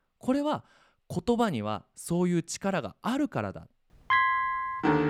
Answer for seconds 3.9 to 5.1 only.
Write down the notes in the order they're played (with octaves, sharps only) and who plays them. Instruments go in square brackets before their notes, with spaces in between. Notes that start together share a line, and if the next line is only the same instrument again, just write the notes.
[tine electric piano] C6 G#6 B6
[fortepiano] D#2 D3 D#3